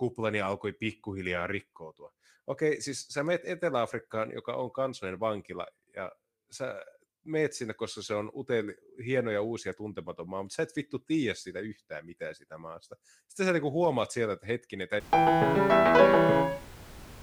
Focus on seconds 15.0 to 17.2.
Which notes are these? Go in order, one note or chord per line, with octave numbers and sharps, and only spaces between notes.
E3 G5
E3
C#3
G3
E2 E5
E2
B4
G3 C#5
E3
C#3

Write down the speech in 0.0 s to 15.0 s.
kuplani alkoi pikkuhiljaa rikkoutua. Okei, siis sä meet Etelä-Afrikkaan, joka on kansojen vankila, ja sä meet sinne, koska se on uteli, hieno ja uusi ja tuntematon maa, mutta sä et vittu tiedä sitä yhtään mitään sitä maasta. Sitten sä niinku huomaat sieltä, että hetkinen, tämä